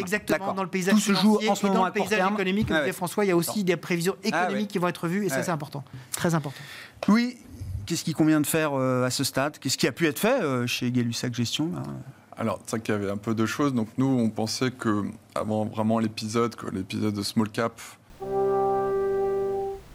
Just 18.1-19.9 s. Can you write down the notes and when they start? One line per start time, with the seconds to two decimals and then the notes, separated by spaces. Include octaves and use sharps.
18.20 C3 G3 G4
18.92 B2 G3